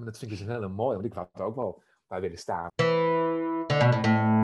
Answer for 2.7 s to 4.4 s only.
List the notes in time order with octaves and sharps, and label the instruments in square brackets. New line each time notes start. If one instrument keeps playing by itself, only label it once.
[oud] E3
D3
B2
A2
A2